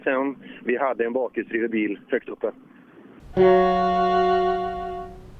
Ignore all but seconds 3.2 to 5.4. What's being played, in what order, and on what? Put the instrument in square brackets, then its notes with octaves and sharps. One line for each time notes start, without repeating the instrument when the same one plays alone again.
[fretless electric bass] F#3 [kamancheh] F#4 F5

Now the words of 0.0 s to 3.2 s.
sedan vi hade en bakhjulsdriven bil högt uppe.